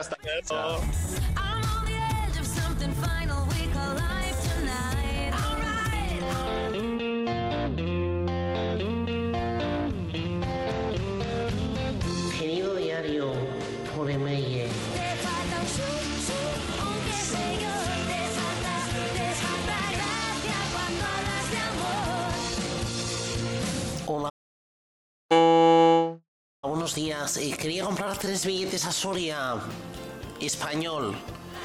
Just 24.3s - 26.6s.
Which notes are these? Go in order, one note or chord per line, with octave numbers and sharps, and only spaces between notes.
E3